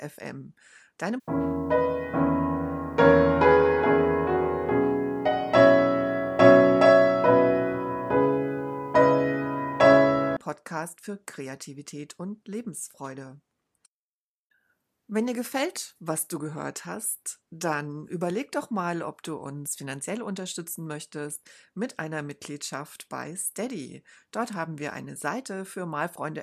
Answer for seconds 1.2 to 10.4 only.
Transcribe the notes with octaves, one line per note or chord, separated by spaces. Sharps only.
E2 D#3 A#3 C#4 E4
B4 D#5
E2 D#3 A#3 C#4 E4
E2 D#3 A#3 C#4 E4 A#4 C#5
G#4 B4
E2 D#3 A#3 C#4 E4 G#4
F#4
B2 F#3 C#4 E4 G#4
D#5 F#5
B2 F#3 C#4 E4 C#5 E5
B2 F#3 C#4 E4 C#5 E5
C#5 E5
B2 F#3 C#4 E4 B4 D#5
C#3 G#3 C#4 E4 G#4 B4
C#3 G#3 C#4 E4 B4 D#5
C#3 G#3 C#4 E4 C#5 E5